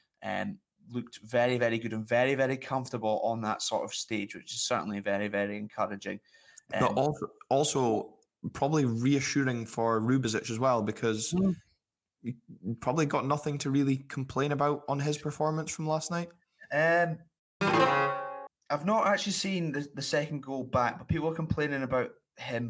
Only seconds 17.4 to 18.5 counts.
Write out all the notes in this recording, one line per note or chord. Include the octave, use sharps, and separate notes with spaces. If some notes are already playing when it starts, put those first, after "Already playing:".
G3
A#2
A2
C4
C#3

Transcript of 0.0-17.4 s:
um, looked very, very good and very, very comfortable on that sort of stage, which is certainly very, very encouraging. Um, but also, also probably reassuring for Rubezic as well, because mm. probably got nothing to really complain about on his performance from last night. Um,